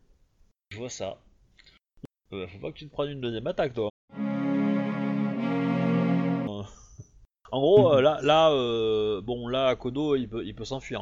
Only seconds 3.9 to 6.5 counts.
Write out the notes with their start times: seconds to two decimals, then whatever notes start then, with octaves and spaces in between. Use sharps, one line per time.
4.13 C#3 F3 G#3 C#4
5.36 C3 F3 A#3 C#4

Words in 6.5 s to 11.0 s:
hein. En gros, euh, là, là, euh, bon, là, Kodo, il peut, il peut s'enfuir.